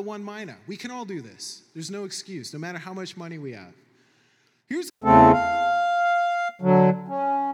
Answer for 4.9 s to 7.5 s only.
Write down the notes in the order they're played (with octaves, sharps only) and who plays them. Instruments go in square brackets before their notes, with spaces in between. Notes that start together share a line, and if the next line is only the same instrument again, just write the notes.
[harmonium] E2 C#3 A3 C4 A4
F5
D3 F#3
C#4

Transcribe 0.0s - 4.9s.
one mina. We can all do this. There's no excuse, no matter how much money we have. Here's